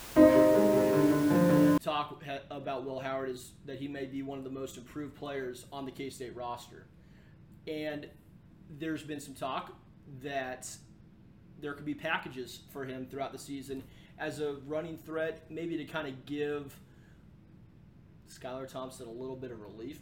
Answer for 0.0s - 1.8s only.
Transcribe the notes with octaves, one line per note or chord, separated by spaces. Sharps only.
C4 D#4
C3
G#3
C3
D3
D3
F3
D3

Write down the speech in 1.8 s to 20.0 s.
the talk ha- about Will Howard is that he may be one of the most improved players on the K State roster. And there's been some talk that there could be packages for him throughout the season as a running threat, maybe to kind of give Skylar Thompson a little bit of relief,